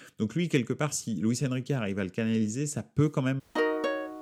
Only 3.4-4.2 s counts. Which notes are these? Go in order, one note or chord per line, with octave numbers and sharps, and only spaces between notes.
D#4 F#4 A#4 D#5
C#5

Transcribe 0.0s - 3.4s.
Donc lui, quelque part, si Luis Enrique arrive à le canaliser, ça peut quand même